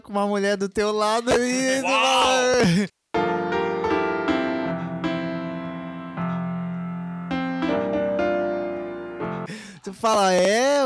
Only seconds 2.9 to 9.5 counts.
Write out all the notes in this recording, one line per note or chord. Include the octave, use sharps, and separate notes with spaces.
G1 G2 F3 A#3 F4 A4
G4 A#4
A4
E4 G4
C4 E4
F2 C3 E3
C4 E4
F2 C3 F3
C4
E4
C2 A#2 G3 A#3 D4
D4
D4 F4
C3 F3 A3